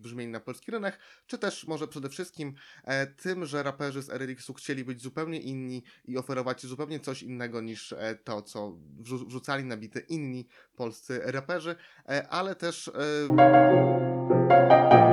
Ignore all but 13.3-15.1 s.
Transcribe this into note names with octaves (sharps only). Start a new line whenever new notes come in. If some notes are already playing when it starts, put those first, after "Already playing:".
Already playing: C3 D#3
C#5 F5
C#5 F5
C3 F3
C3 F3
C#5 F5
D#5 G5
A#2 F3 D#5 G5